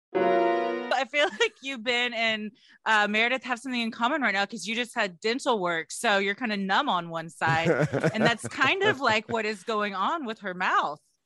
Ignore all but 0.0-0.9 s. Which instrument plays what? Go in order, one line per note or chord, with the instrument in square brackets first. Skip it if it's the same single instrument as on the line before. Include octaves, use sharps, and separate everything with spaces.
[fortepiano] F#3 [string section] B3 A#4 [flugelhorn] F4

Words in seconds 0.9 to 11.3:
I feel like you, Ben, and uh, Meredith have something in common right now because you just had dental work, so you're kind of numb on one side, and that's kind of like what is going on with her mouth.